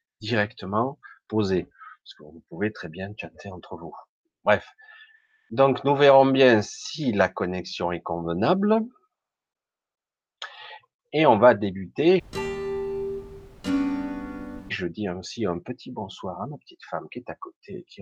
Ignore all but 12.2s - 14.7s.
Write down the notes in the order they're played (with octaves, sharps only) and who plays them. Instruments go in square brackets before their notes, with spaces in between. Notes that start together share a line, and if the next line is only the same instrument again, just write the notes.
[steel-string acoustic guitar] D#2 G4 A5
G3 B3 C#4 D4 F#4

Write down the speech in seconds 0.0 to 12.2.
directement posée, parce que vous pouvez très bien chatter entre vous. Bref. Donc, nous verrons bien si la connexion est convenable. Et on va débuter.